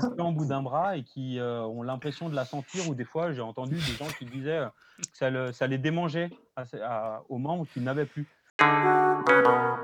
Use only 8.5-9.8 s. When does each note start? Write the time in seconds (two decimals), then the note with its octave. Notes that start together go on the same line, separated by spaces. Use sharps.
8.59 D3 D#4 G#4
8.82 F#4
9.27 C#3 C#4 B4
9.45 B2 A#4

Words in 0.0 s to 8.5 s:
en bout d'un bras et qui euh, ont l'impression de la sentir ou des fois j'ai entendu des gens qui disaient euh, que ça, le- ça les démangeait à- à- aux membres qu'ils n'avaient plus.